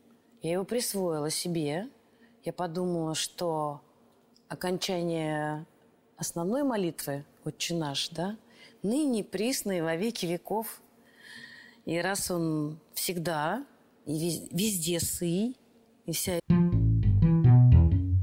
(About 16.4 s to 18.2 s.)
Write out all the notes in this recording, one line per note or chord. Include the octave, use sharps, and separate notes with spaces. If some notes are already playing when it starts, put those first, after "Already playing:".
F3
A1
G1
E3
B2
E2
F#2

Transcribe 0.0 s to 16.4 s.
я его присвоила себе. Я подумала, что окончание основной молитвы «Отче наш», да, ныне, присно и во веки веков. И раз он всегда и вез- везде сы, и вся